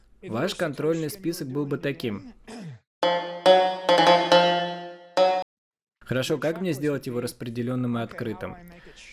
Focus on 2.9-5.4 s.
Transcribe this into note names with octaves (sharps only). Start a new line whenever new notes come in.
F3
F#3
F3
E3
F3
F3
F#3